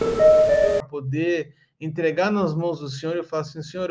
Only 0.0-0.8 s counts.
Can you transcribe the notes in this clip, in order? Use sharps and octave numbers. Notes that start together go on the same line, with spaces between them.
A4
D#5
D5
G#4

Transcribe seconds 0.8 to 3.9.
poder entregar nas mãos do Senhor e falar assim: Senhor,